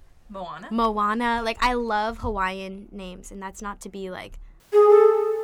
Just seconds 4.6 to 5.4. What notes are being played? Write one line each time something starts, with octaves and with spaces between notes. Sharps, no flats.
G#4
A4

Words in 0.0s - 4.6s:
Moana. Moana. Like I love Hawaiian names, and that's not to be like